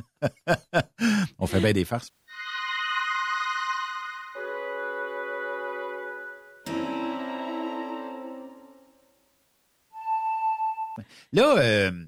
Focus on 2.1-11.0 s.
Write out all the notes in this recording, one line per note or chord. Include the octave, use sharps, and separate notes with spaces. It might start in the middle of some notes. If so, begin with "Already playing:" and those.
C6 D#6 F#6 A#6
C#4 F#4 G#4 B4
C4 C#4 E4 A4 C5 D5 A#5
A5